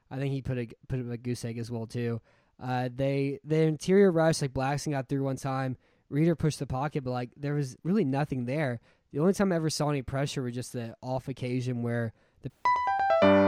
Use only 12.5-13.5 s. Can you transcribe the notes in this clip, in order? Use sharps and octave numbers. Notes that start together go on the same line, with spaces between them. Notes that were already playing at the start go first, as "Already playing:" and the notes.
B5
B5
G5
G5
E5
G2 G3 D4 D5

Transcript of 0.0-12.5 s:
I think he put a put a goose egg as well too. Uh, they the interior rush like Blackson got through one time. Reader pushed the pocket, but like there was really nothing there. The only time I ever saw any pressure was just the off occasion where the